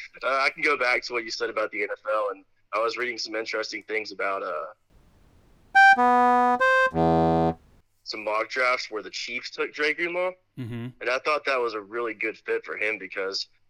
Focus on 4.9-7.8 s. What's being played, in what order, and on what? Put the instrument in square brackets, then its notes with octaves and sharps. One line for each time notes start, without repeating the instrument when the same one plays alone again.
[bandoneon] G5
B3
C5
E2